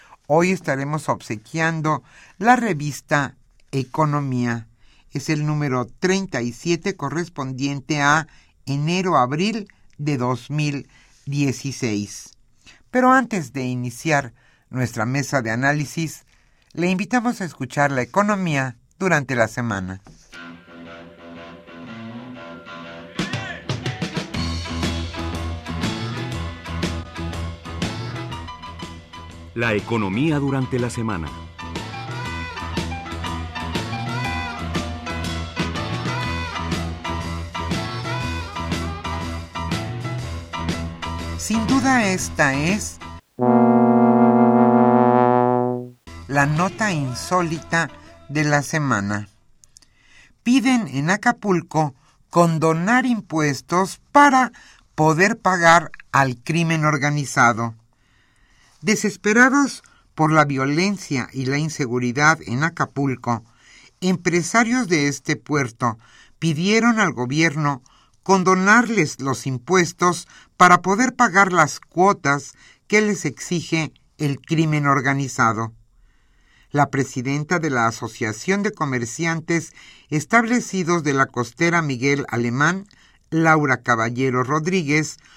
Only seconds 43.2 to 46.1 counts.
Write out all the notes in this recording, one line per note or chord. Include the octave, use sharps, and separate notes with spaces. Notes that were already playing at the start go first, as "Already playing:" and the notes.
B2 A#3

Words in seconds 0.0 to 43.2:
Hoy estaremos obsequiando la revista Economía. Es el número 37 correspondiente a enero-abril de 2016. Pero antes de iniciar nuestra mesa de análisis, le invitamos a escuchar la economía durante la semana. La economía durante la semana. Sin duda esta es